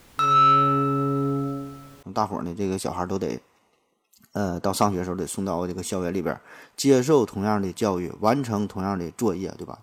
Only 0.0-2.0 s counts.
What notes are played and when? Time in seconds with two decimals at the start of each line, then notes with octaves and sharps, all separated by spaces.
0.19 C#3 E6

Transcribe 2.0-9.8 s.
大伙儿呢，这个小孩都得。呃，到上学时候得送到这个校园里边，接受同样的教育，完成同样的作业，对吧？